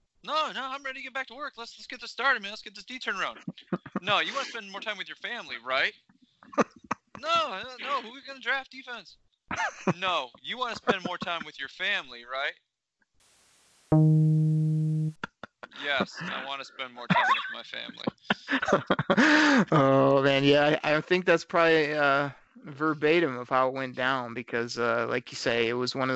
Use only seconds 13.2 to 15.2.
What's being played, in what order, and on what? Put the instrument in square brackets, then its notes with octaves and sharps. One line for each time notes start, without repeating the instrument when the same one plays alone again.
[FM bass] D#3